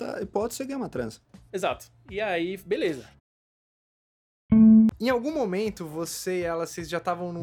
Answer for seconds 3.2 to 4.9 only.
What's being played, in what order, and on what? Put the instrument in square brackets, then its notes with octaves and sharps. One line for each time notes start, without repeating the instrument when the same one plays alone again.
[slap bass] A3